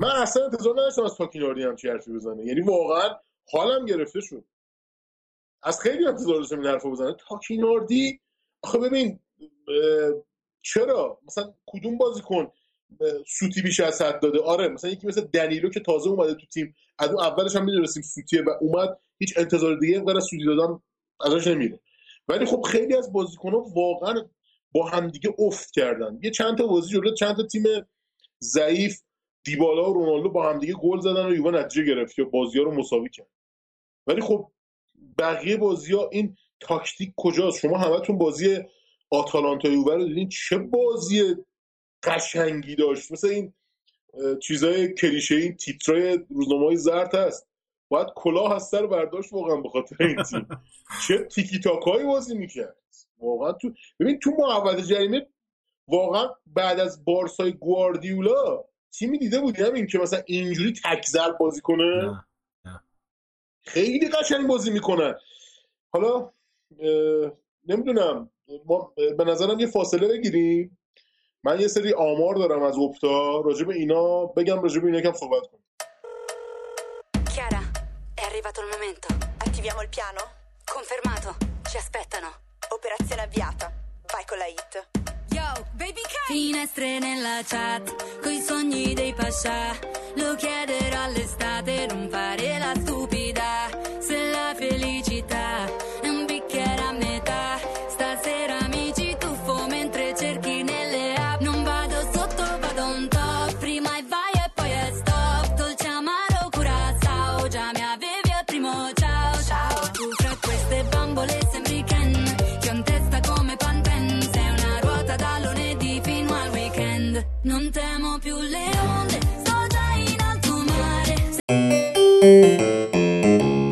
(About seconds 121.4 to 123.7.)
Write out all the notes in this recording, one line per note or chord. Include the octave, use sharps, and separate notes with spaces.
B2
D4
G4
G3
F3
A2
F2
G#2
C#2